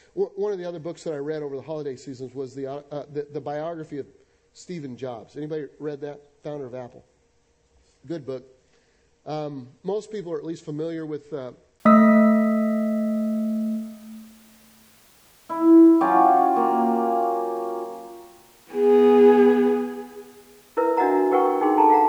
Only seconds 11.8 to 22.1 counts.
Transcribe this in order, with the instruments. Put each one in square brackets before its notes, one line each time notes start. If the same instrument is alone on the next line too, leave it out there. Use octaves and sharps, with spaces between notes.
[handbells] A3 D#5 D#6 E6 B6
[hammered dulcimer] E4
F#3 C#4 F4 G4
A#3
[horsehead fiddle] B3 G#4
[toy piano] E4 A#4 B4 E5
D4 F#4 D#5 E5 F#5 A#5
G4 A#4 B4 F#5 G5 C#6
D#4 G#4 G5 C6
A4 A5 A#5
F5 F#5 A#5